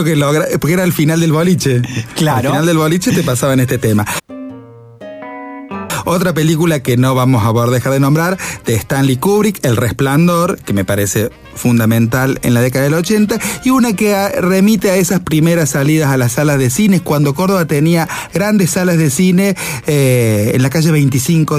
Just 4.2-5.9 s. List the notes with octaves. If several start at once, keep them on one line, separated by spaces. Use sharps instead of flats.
C4 D5
A#2
C#4 D#5
B3
F#2 G3 A3 D5 G#5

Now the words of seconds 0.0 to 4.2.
que logra, porque era el final del boliche. Claro. Al final del boliche te pasaba en este tema.